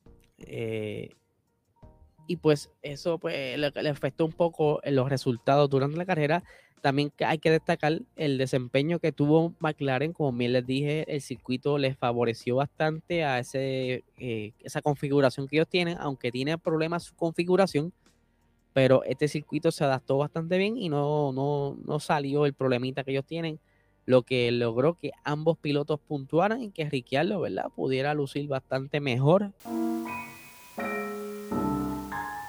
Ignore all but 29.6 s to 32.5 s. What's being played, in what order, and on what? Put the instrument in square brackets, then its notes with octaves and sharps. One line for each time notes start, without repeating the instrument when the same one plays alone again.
[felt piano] A#3 E4
B5 C#7 D#7
G#3 C#5 F5 E6 A#6 D7
C2 D3 A4 E6
G#5 A#5 C6 G#6 A6